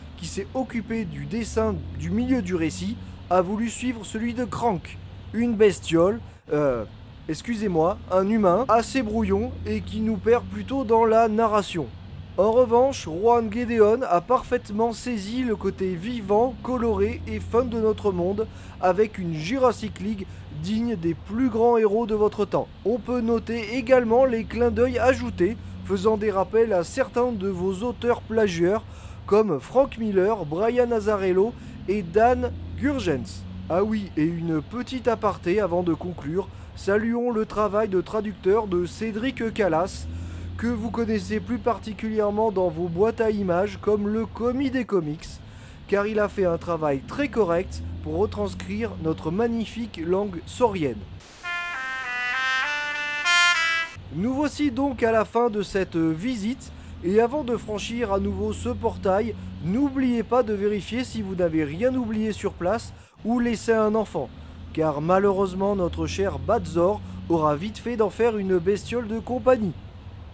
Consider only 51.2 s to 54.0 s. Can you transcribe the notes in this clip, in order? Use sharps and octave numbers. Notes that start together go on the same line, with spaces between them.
F4
C4
B3
C4
D4
D4
F4
E4